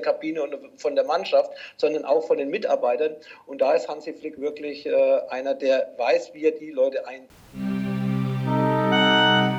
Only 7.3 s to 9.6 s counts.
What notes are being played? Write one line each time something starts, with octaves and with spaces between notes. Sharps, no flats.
C3 G3 G4
D#4 A4
F#5 F#6